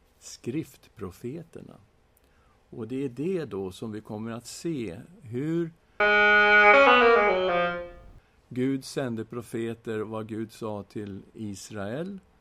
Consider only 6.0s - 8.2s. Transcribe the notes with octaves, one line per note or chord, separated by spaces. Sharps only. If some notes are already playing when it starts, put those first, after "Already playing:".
Already playing: G#3
C#4
B3
A#3
G#3
F#3
F3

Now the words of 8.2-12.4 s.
Gud sände profeter, vad Gud sa till Israel